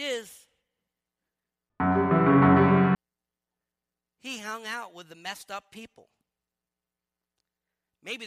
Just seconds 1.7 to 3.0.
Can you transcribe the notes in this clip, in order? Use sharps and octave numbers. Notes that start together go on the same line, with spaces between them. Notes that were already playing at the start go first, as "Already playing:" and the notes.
F#2
G3
E3
C#3
F#2
G3